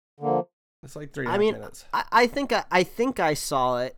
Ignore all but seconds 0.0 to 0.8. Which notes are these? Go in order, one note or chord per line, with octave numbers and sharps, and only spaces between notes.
D3 F3 A#3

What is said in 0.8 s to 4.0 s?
It's like three a I mean, minutes. I, I think I, I think I saw it.